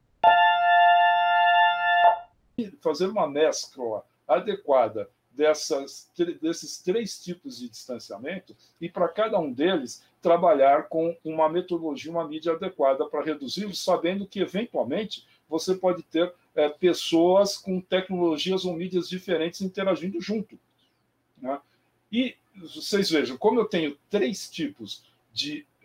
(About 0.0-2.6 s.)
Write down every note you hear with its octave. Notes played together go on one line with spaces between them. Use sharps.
F5 A5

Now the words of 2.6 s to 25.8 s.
fazer uma mescla adequada dessas, desses três tipos de distanciamento e, para cada um deles, trabalhar com uma metodologia, uma mídia adequada para reduzi-los, sabendo que, eventualmente, você pode ter é, pessoas com tecnologias ou mídias diferentes interagindo junto. Né? E vocês vejam, como eu tenho três tipos de